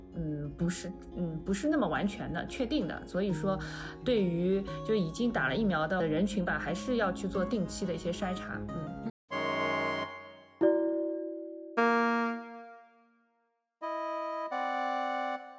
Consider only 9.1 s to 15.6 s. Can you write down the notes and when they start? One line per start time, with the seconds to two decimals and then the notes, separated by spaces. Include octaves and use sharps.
9.31 F#2 D#3 G#3 C#5 C6
10.61 E4 F#4 D5
11.78 A#3
13.82 E4 D#5
14.51 C4 D5 F#5